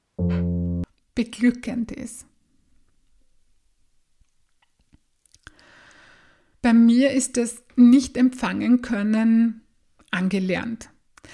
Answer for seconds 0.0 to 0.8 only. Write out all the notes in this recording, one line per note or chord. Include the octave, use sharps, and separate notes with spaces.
F2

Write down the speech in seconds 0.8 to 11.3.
beglückend ist. Bei mir ist das nicht empfangen können angelernt.